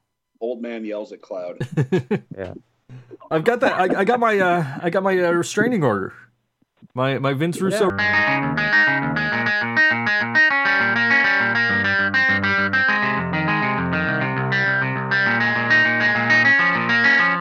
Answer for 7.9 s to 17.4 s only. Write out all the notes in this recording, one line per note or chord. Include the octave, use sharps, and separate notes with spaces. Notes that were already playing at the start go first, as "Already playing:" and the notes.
Already playing: G2
G#3
D#4
C#3
D#2
G#3
D#4
C#3
D#2
G#3
A#2
G#3
A#2
D#4
A#2
G#3
A#2
D#4
C#4
G3
A#2
A#3
C#4
G3
A#2
A#3
G2
G3
G2
C4
G2
G3
G2
C4
G#3
C3
F2
D#3
G#3
C3
F2
D#3
C2
C3
C2
G3
C2
C3
C2
G3
A#2
G#3
A#2
D#4
A#2
G#3
A#2
D#4
C#4
F3
A#2
A#3
C#4
F3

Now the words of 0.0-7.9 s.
Old man yells at cloud. Yeah. I've got that. I, I got my uh, I got my uh, restraining order. My my Vince Russo Yeah.